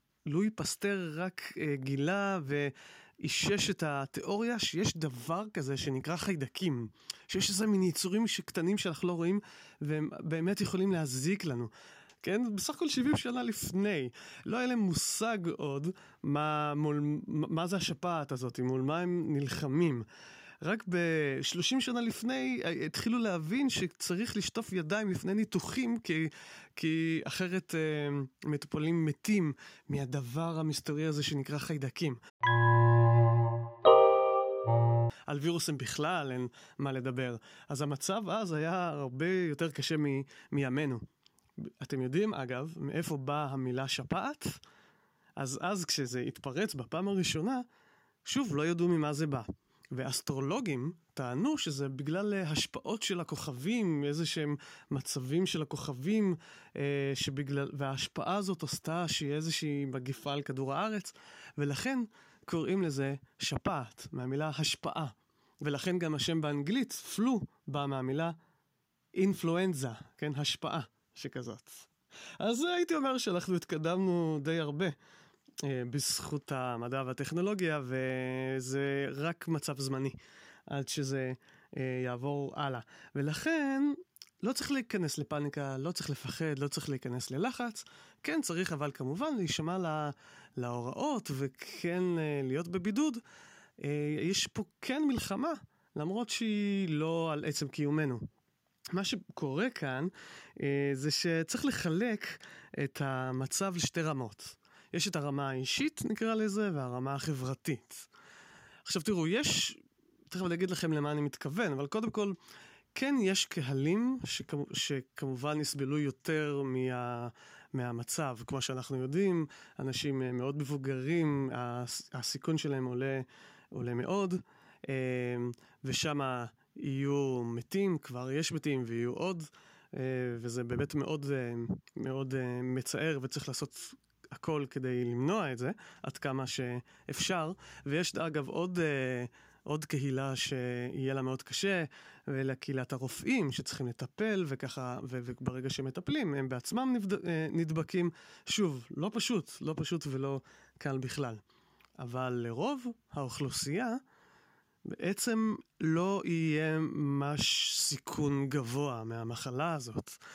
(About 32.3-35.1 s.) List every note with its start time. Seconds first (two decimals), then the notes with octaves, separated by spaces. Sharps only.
32.43 A#2 B5 G#6
33.85 G4 A#4 C5 D#5
34.66 A#2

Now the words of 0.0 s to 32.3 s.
לואי פסטר רק uh, גילה ואישש את התיאוריה שיש דבר כזה שנקרא חיידקים. שיש איזה מין יצורים קטנים שאנחנו לא רואים והם באמת יכולים להזיק לנו. כן? בסך הכל 70 שנה לפני. לא היה להם מושג עוד מה, מול, מה זה השפעת הזאת, מול מה הם נלחמים. רק ב-30 שנה לפני אה, התחילו להבין שצריך לשטוף ידיים לפני ניתוחים, כי, כי אחרת אה, מטופלים מתים מהדבר המסתורי הזה שנקרא חיידקים.